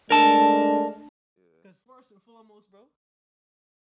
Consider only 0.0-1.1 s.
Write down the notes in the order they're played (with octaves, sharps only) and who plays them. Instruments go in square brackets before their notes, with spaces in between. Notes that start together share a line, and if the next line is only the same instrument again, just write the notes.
[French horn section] G#3 A3 D4 [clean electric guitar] A#4 A5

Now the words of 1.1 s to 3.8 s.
Yeah. Because first and foremost, bro,